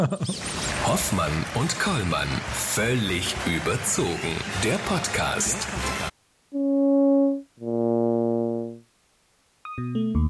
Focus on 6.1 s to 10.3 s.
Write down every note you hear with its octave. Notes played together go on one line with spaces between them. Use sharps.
C#4
A#2
D#6
B2
A3
D#2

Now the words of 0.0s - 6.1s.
Hoffmann und Kollmann. Völlig überzogen. Der Podcast.